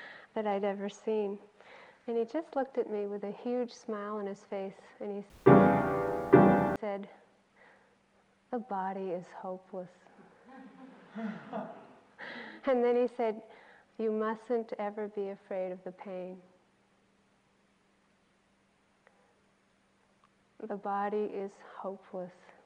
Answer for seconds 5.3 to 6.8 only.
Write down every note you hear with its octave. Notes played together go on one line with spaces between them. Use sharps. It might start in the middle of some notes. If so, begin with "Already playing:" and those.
E2 C#3 G3 D4 G4
E2 C#3 G3 D4 G4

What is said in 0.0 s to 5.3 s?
that I'd ever seen. And he just looked at me with a huge smile on his face and he